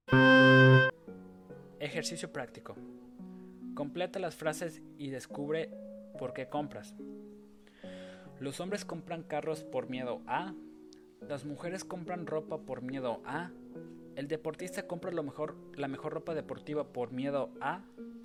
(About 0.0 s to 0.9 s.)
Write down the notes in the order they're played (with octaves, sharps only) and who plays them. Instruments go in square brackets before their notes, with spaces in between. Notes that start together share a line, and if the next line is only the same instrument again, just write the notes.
[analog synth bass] C3 [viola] C5